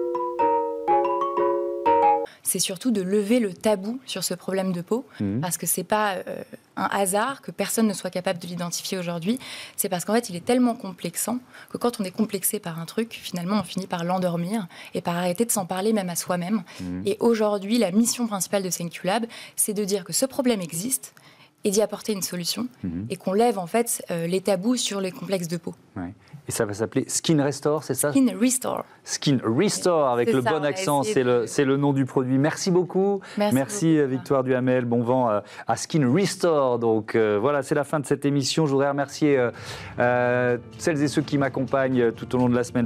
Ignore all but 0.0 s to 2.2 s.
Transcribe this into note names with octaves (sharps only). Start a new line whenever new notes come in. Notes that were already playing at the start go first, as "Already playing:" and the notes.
Already playing: F4 B4
B5
D#4 A#4 C#5 A#5
F4 G#4 C#5 G#5
B5
C#6
F4 G#4 C#5 B5
D#4 A#4 C#5 A#5
G#5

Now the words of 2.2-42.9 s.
c'est surtout de lever le tabou sur ce problème de peau, mmh. parce que c'est pas un hasard que personne ne soit capable de l'identifier aujourd'hui. C'est parce qu'en fait, il est tellement complexant que quand on est complexé par un truc, finalement, on finit par l'endormir et par arrêter de s'en parler même à soi-même. Mmh. Et aujourd'hui, la mission principale de Lab, c'est de dire que ce problème existe existe et d'y apporter une solution mmh. et qu'on lève en fait euh, les tabous sur les complexes de peau. Et ça va s'appeler Skin Restore, c'est ça? Skin Restore. Skin Restore, avec le bon accent, c'est le, le, nom du produit. Merci beaucoup. Merci, euh, Victoire Duhamel. Bon vent euh, à Skin Restore. Donc euh, voilà, c'est la fin de cette émission. Je voudrais remercier celles et ceux qui m'accompagnent tout au long de la semaine.